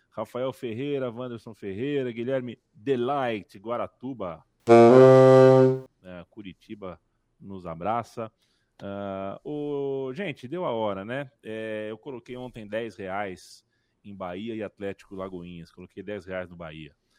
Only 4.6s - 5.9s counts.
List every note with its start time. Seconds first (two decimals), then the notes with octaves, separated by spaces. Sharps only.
4.69 A#2
4.90 C3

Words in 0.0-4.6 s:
Rafael Ferreira, Wanderson Ferreira, Guilherme Delight, Guaratuba,